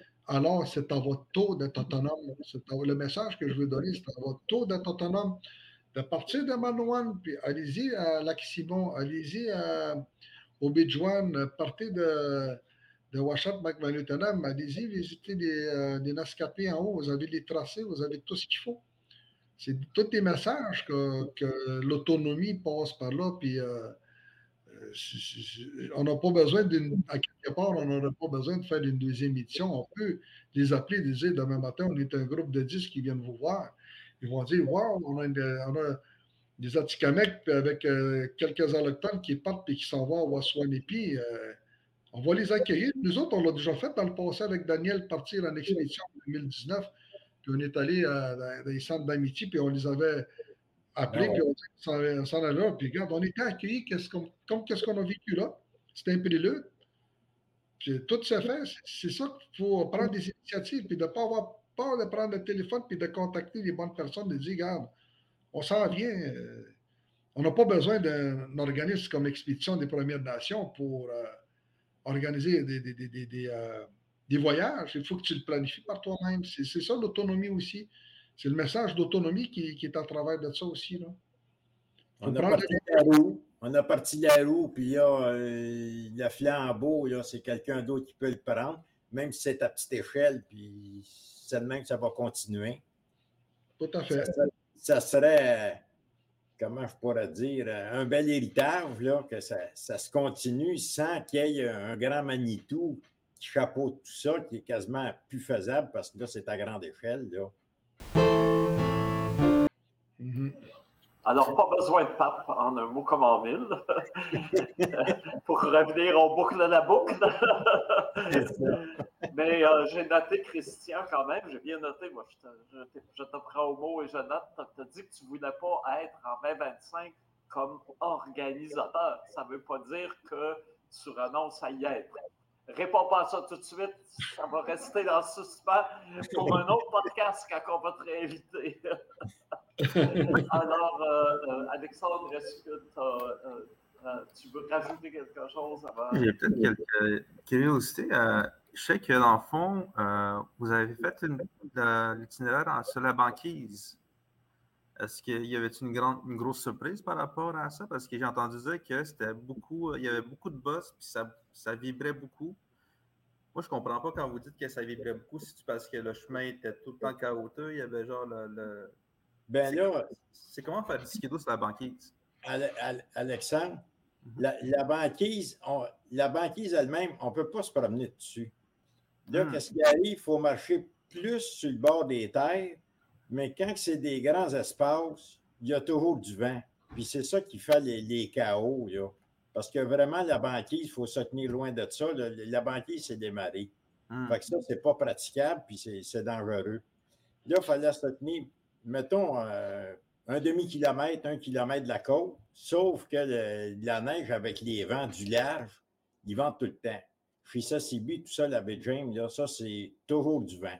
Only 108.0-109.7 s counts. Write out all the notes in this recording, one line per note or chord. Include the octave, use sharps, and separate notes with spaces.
E3 A3 E4 A4 C5
A2 E3 A3 C4
D3 A3 D4 F4 C5